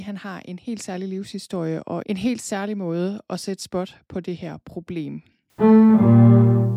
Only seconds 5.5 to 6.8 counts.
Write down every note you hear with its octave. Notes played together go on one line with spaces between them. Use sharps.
A3
A#2 G3